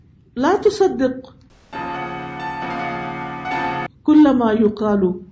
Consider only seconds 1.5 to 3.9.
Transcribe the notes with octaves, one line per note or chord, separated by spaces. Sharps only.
D#2 C#3 F3 A5
F#5
A5
D#2 C#3 F3 F#5
F5
F#5
F#5
D#2 C#3 F3 A5